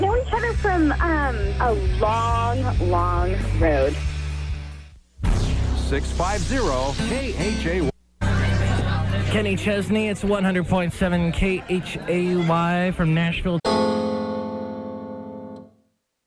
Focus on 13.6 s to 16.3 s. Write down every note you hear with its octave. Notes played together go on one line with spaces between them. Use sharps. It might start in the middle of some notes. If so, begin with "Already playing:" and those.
F2 G#2 G#3 A3 G#5 D#6